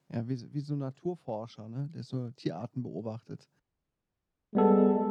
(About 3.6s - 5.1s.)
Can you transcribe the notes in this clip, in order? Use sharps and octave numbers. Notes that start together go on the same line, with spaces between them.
G3 G#3 B3 A4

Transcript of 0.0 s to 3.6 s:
Ja, wie, wie so ein Naturforscher, ne? der so Tierarten beobachtet.